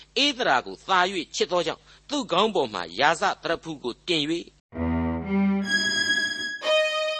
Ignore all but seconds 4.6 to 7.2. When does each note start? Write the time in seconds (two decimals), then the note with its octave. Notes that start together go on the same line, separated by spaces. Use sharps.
4.74 E2
5.25 G3
5.66 G#6
6.64 D#5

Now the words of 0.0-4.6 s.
ဧဒရာကိုသာ၍ချစ်သောကြောင့်သူ့ကောင်းပေါ်မှယာစတရဖူကိုတင်၍